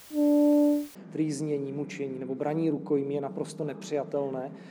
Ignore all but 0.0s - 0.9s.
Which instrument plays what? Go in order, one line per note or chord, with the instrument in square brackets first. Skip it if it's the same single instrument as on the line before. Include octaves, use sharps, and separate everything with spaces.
[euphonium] D4